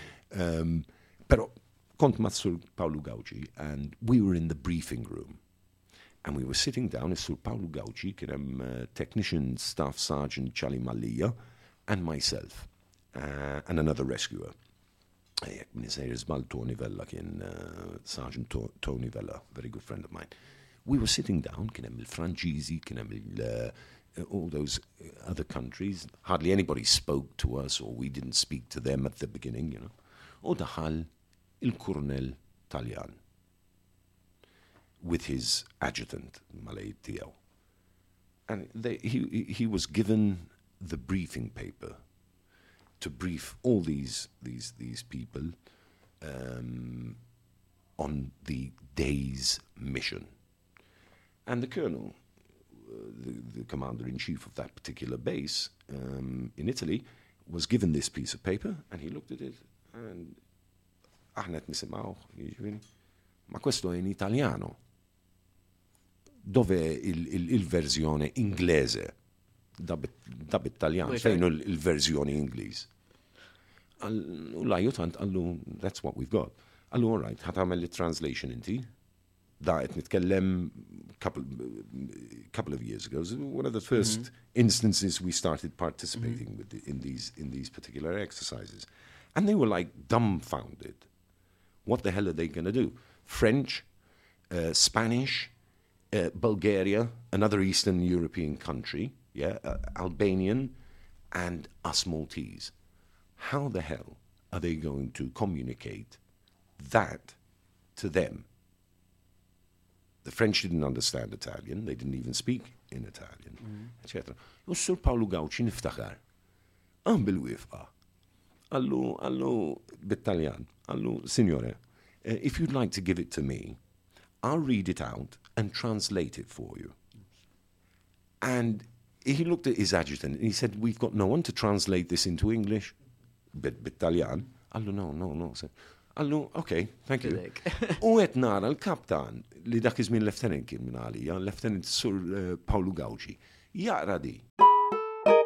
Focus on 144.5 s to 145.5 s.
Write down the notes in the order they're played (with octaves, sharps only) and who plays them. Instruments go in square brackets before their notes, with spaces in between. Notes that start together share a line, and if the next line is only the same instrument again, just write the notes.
[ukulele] G#4 B5
A4
G#4 A#4 D#5